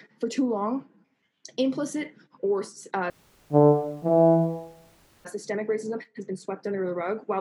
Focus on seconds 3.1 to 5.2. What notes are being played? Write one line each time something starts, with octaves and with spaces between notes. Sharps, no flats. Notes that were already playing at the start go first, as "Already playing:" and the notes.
D3
E3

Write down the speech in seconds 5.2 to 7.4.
systemic racism has been swept under the rug while